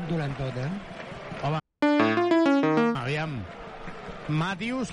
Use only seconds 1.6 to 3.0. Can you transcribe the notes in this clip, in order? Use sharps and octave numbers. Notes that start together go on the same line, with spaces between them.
D4
A2
F4
E4
C#4
D#3
A#3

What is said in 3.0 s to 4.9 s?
aviam. Matthews,